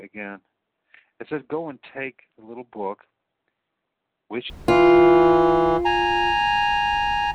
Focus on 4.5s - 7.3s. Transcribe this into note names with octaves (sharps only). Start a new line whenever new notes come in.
E3 F4
G#5 A#5